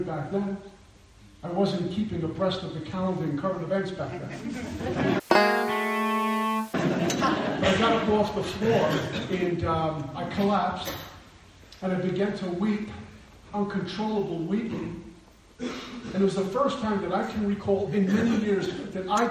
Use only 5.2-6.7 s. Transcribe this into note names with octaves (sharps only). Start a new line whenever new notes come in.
G#3 A#3 F#4
A3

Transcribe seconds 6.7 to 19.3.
I got up off the floor and um, I collapsed and I began to weep, uncontrollable weeping. And it was the first time that I can recall in many years that I